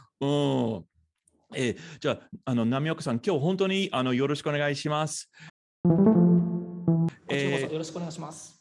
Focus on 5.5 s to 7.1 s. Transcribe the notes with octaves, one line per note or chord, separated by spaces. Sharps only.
F3
E3
G3
A3
F3
E3